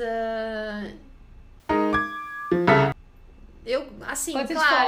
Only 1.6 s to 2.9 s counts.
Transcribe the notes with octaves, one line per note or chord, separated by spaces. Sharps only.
G#3 D#4 A#4
D6 G#6
F3
C2 C#3 A4 E5 B6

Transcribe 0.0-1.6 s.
ah,